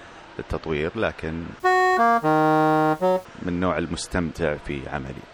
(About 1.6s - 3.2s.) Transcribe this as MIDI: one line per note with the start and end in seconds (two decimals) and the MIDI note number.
1.64 1.97 66
1.98 2.17 58
2.23 2.93 51
3.01 3.16 54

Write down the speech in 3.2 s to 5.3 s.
من نوع المستمتع في عملي.